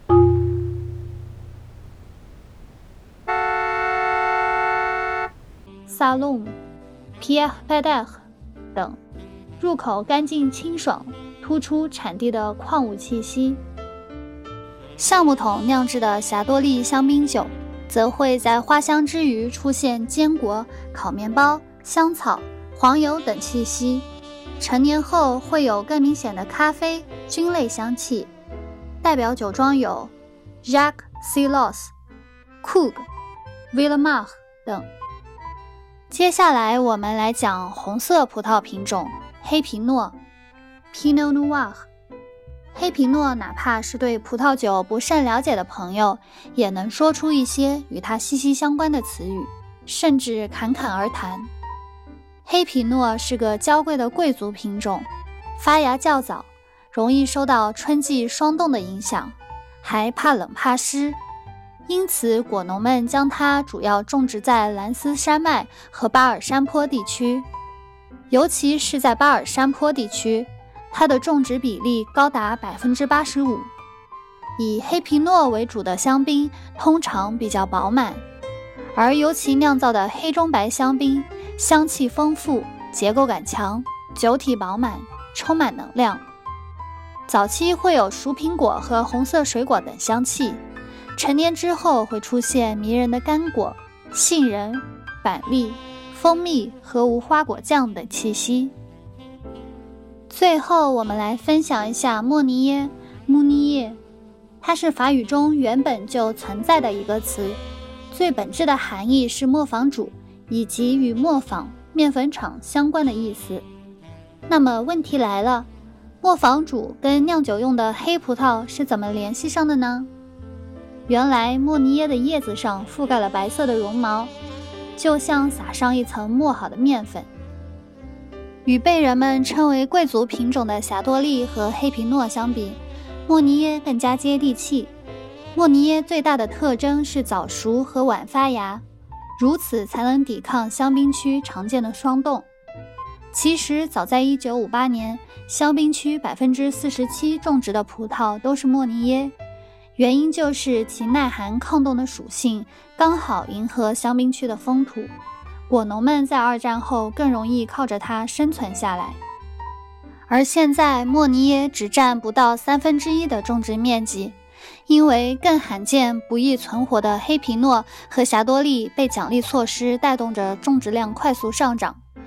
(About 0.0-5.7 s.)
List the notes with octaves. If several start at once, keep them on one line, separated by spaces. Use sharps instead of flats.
F2 A#2 F4 G#5 D#6
F#4 A4 F5 F#5 A5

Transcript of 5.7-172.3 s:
萨隆、皮埃贝戴赫等。入口干净清爽，突出产地的矿物气息。橡木桶酿制的霞多丽香槟酒，则会在花香之余出现坚果、烤面包、香草、黄油等气息。成年后会有更明显的咖啡、菌类香气。代表酒庄有 Jacques c l o s Coog、Villemar 等。接下来我们来讲红色葡萄品种。黑皮诺，Pinot Noir。黑皮诺，哪怕是对葡萄酒不甚了解的朋友，也能说出一些与它息息相关的词语，甚至侃侃而谈。黑皮诺是个娇贵的贵族品种，发芽较早，容易受到春季霜冻的影响，还怕冷怕湿，因此果农们将它主要种植在兰斯山脉和巴尔山坡地区。尤其是在巴尔山坡地区，它的种植比例高达百分之八十五。以黑皮诺为主的香槟通常比较饱满，而尤其酿造的黑中白香槟香气丰富，结构感强，酒体饱满，充满能量。早期会有熟苹果和红色水果等香气，成年之后会出现迷人的干果、杏仁、板栗。蜂蜜和无花果酱等气息。最后，我们来分享一下莫尼耶慕尼耶，它是法语中原本就存在的一个词，最本质的含义是磨坊主以及与磨坊面粉厂相关的意思。那么问题来了，磨坊主跟酿酒用的黑葡萄是怎么联系上的呢？原来莫尼耶的叶子上覆盖了白色的绒毛。就像撒上一层磨好的面粉。与被人们称为贵族品种的霞多丽和黑皮诺相比，莫尼耶更加接地气。莫尼耶最大的特征是早熟和晚发芽，如此才能抵抗香槟区常见的霜冻。其实，早在1958年，香槟区百分之四十七种植的葡萄都是莫尼耶。原因就是其耐寒抗冻的属性刚好迎合香槟区的风土，果农们在二战后更容易靠着它生存下来。而现在莫尼耶只占不到三分之一的种植面积，因为更罕见、不易存活的黑皮诺和霞多丽被奖励措施带动着种植量快速上涨。